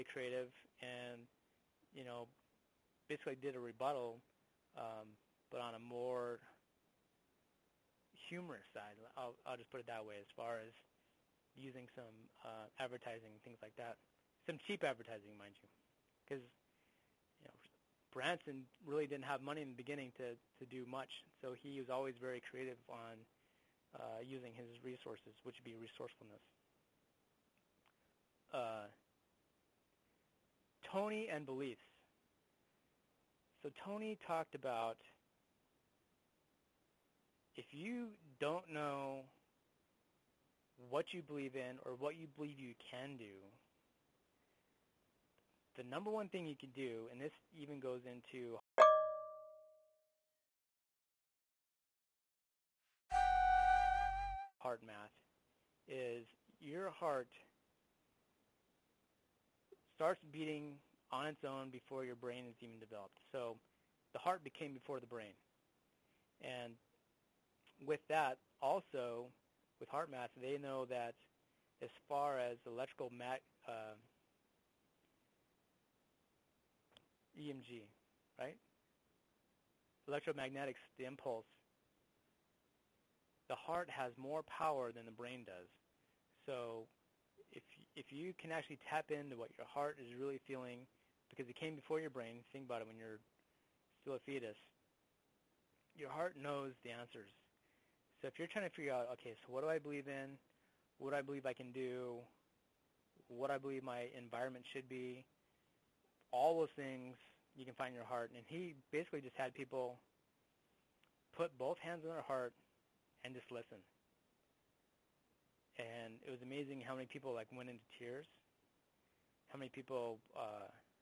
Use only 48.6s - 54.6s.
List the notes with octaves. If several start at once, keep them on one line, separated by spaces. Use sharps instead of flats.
D5 D#5 D6
F#1 F#5 G5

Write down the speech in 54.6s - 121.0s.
HeartMath, is your heart starts beating on its own before your brain is even developed. So the heart became before the brain. And with that, also, with HeartMath, they know that as far as electrical mat, uh, EMG, right? Electromagnetics, the impulse the heart has more power than the brain does. So if if you can actually tap into what your heart is really feeling, because it came before your brain. Think about it when you're still a fetus. Your heart knows the answers. So if you're trying to figure out, okay, so what do I believe in? What do I believe I can do? What I believe my environment should be? All those things you can find in your heart. And he basically just had people put both hands on their heart and just listen. And it was amazing how many people like went into tears, how many people uh,